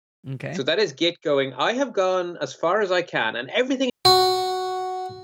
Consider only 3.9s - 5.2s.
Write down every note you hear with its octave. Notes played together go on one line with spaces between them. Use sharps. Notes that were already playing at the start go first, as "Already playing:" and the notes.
F#4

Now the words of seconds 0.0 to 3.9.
Okay. So that is Git going, I have gone as far as I can, and everything